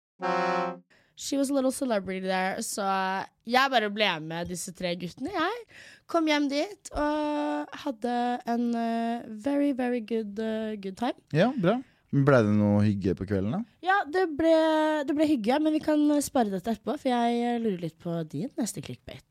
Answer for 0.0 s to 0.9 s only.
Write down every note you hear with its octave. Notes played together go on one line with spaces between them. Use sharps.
F3 F#3 C4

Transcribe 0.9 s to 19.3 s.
She was a little celebrity there. Så jeg bare ble med disse tre guttene. Jeg kom hjem dit og hadde en uh, very, very good, uh, good time. Ja, bra. Men Ble det noe hygge på kvelden, da? Ja, det ble, det ble hygge, men vi kan eh, spare dette etterpå, for jeg eh, lurer litt på din neste clickbait.